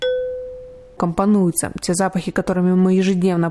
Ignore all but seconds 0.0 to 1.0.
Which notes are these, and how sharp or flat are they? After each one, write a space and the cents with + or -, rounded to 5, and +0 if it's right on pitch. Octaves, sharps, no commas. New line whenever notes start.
B4 +40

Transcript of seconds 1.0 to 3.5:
компонуются. Те запахи, которыми мы ежедневно